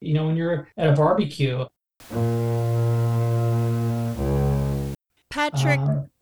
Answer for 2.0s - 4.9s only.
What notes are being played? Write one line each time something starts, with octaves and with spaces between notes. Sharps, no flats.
A#2
C#2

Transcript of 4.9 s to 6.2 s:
Patrick, uh,